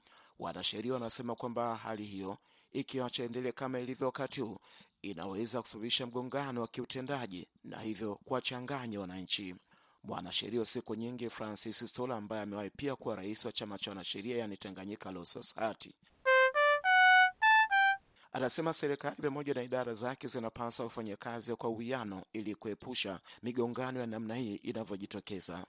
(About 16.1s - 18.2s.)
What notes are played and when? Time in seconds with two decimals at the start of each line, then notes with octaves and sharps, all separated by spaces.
16.26 C5
16.55 D5
16.85 F#5
17.43 A5
17.71 G5